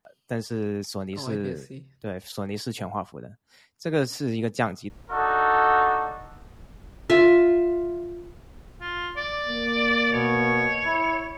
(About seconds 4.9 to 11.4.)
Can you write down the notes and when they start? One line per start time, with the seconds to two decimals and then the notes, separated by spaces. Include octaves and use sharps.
5.10 D4 D#4 F#4 A4
7.10 F4 E5
8.80 F4
9.16 D5
9.48 A#3
10.12 B2 C#5
10.85 E4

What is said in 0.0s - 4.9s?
但是索尼哦是、对索尼是全画幅的，这个是一个降级。